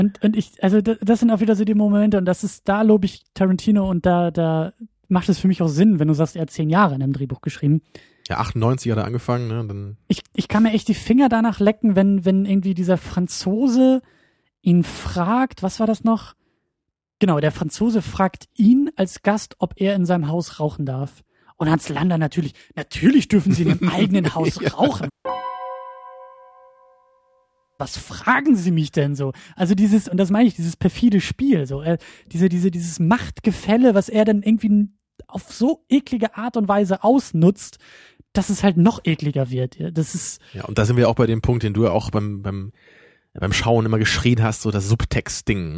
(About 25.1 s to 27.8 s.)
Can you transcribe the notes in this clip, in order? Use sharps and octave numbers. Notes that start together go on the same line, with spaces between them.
C5 F#5 B5